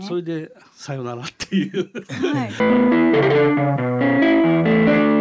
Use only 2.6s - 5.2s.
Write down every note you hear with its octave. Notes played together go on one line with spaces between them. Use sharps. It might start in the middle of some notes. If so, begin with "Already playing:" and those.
Already playing: A2 B4
B3
E4
C#3 A4
G4
D4 A4
C#3
B2
C#4
E4
E2
A3
D4